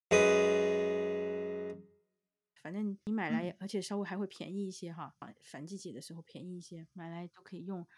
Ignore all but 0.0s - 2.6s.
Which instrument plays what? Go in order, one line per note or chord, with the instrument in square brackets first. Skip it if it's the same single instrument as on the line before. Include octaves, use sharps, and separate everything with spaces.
[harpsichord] F#2 G#3 B4 D#6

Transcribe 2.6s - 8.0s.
反正你买来，而且稍微还会便宜一些哈，反季节的时候便宜一些，买来都可以用。